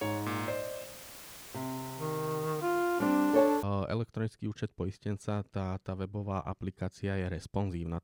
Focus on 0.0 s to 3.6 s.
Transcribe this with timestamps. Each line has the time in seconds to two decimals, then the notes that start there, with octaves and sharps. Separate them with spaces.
0.01 G#2 C#5
0.26 A#2
0.48 C5 D5 D#5
1.54 C3
1.99 D#3
2.61 F4
3.00 G3 C4 D4
3.33 A4 C#5 A5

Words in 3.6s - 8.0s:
elektronický účet poistenca, tá, tá webová aplikácia je responsívna.